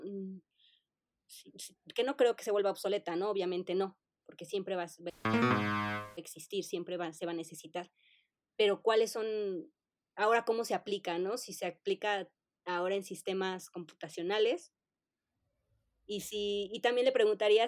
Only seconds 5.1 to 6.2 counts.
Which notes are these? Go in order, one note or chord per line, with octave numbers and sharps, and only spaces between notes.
A2
A#3
B2
G#2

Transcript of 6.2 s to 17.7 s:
existir, siempre se va a necesitar. Pero cuáles son, ahora cómo se aplica, ¿no? Si se aplica ahora en sistemas computacionales. Y, si, y también le preguntaría